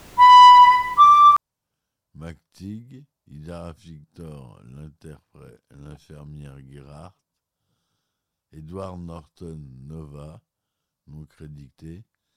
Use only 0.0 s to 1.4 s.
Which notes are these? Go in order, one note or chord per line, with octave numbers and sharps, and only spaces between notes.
B5
D6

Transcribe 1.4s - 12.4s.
MacTig, Idara Victor, l'infirmière Gerhardt, Edward Norton Nova, non crédité,